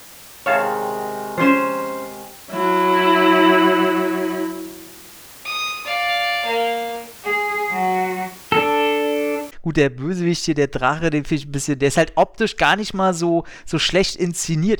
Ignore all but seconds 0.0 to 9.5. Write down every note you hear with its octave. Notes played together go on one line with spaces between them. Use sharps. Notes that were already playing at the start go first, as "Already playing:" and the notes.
C3 D#3 G#3 C#5 F5 A5
F3 C#4 C5 C6 E7
F#3 E4
D#6
D5 F5
A#3
G#4
F#3 F#4
D4 A4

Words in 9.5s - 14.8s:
Gut, der Bösewicht hier, der Drache, den finde ich ein bisschen, der ist halt optisch gar nicht mal so, so schlecht inszeniert.